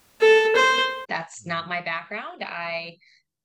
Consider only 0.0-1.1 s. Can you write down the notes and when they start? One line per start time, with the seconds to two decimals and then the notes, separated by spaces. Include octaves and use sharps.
0.21 A4
0.56 C5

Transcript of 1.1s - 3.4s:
That's mm-hmm. not my background. I